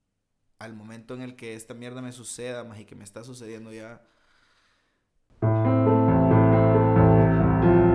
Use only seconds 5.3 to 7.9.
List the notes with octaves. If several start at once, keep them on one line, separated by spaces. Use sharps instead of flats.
A2
C4
A3
A1
A2
C4
A3
A1
C3
C2
F3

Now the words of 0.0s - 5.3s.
al momento en el que esta mierda me suceda más y que me está sucediendo ya